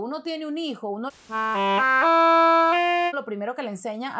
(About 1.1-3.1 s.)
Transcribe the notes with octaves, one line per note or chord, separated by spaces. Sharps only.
A3
G3
C4
E4
F4